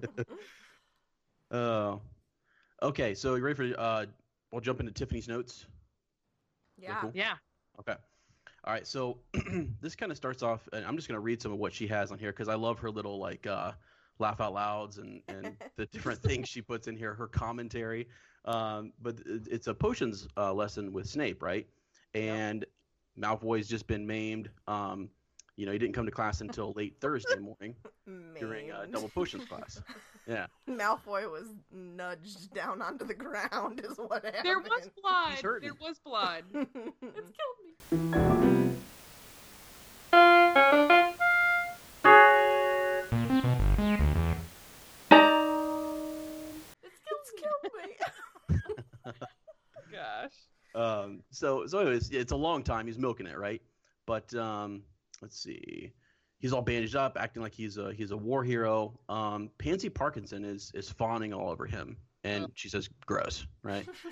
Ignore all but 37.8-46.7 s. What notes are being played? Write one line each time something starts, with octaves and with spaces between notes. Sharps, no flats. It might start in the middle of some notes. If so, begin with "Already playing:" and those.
E3
E1 E3 F#4 D5 G#6
D#1 A#2 E5 D6
C3 F3 G3 B3
F4
C#4
D4
F4
F5
F#4 G#4 C#5
A#2
C4
B2
G1
G#3
D2
E2
D#4 D5 A#5